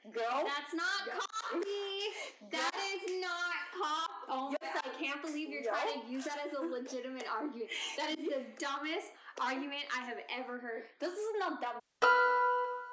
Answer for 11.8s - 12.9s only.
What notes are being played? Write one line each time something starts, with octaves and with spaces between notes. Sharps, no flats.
B4 F6